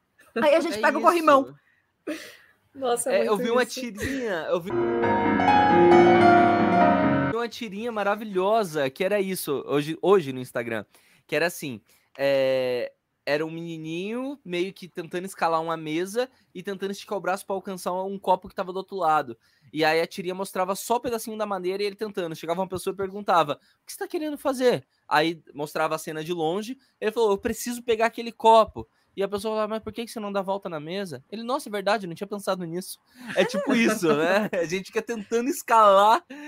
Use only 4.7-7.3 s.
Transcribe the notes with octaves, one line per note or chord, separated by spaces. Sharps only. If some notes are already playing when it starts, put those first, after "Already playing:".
Already playing: C#2 B2 F4 B5
A#3
G#1 A#5
F#2
F#5
B3 G#5
F3
A#1 F#5
F#5
G#2
F5
B3
F#3
F5
F#2 D#5
C#3